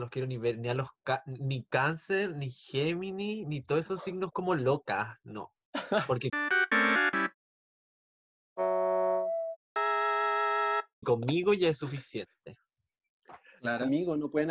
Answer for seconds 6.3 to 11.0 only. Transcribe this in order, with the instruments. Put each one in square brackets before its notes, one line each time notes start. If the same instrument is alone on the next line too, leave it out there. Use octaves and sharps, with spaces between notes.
[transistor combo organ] D4
F#4 G4 F#5
A3 C4 C#4 A#4 D5 C#6
D4 F#4 F5 G#5
G3 C#4 E4
[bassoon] F#3 [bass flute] E5
[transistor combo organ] G#4 E5 A#5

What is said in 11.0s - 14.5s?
conmigo ya es suficiente. Claro. Amigo, no pueden